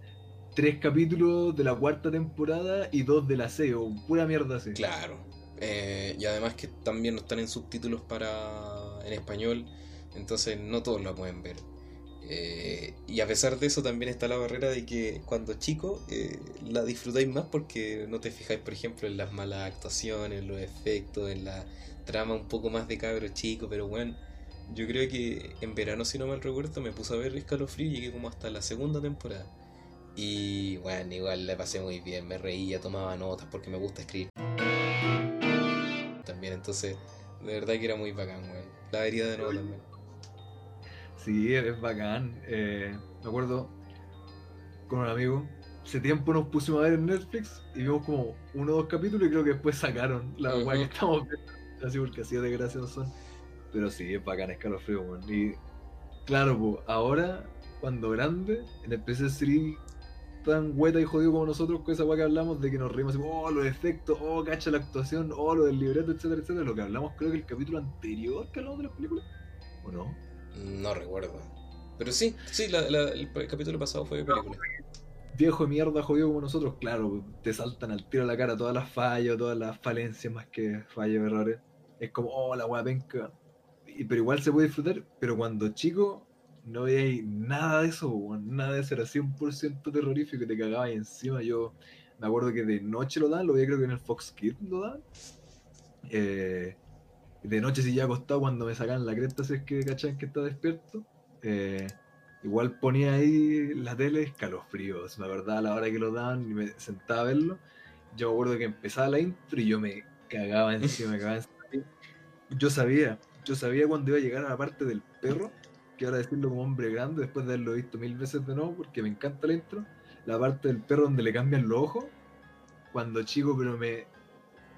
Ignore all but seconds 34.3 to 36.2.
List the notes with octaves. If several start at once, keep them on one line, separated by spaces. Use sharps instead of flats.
A#2 E3
B2 A#3 D4 E4 C#5 F#6
A#2 E4 G4 E6
B2 D#3 A3 D4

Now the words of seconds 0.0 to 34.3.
tres capítulos de la cuarta temporada y dos de la SEO, pura mierda así. Claro. Eh, y además que también no están en subtítulos para en español, entonces no todos la pueden ver. Eh, y a pesar de eso también está la barrera de que cuando chico eh, la disfrutáis más porque no te fijáis, por ejemplo, en las malas actuaciones, en los efectos, en la trama un poco más de cabro chico, pero bueno, yo creo que en verano, si no mal recuerdo, me puse a ver Escalofrío y llegué como hasta la segunda temporada. Y bueno, igual la pasé muy bien, me reía, tomaba notas porque me gusta escribir